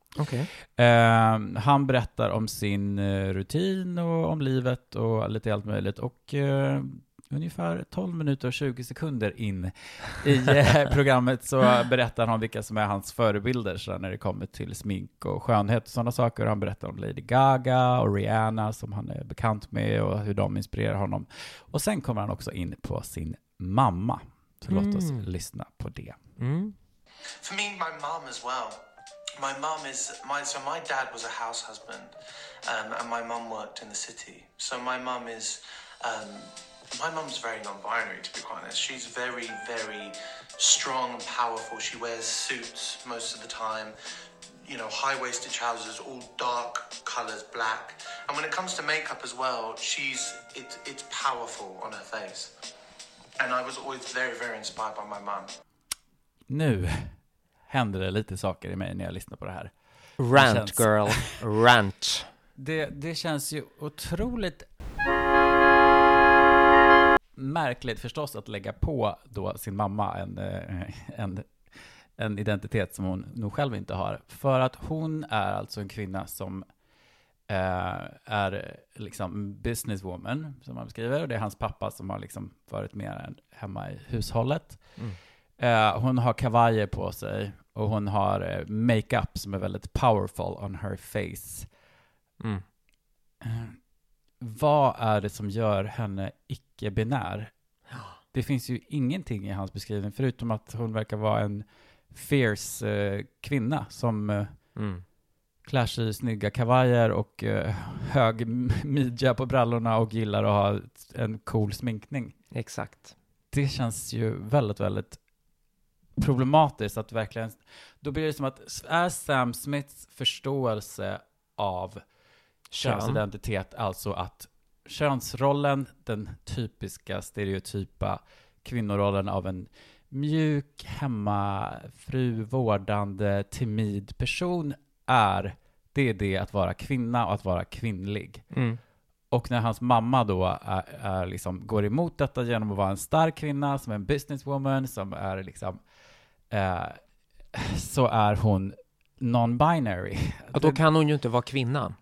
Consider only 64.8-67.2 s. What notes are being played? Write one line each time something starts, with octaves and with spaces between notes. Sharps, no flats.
G#5
C#4 F4 G#4 A#5
G#5
G#5
A#5
C6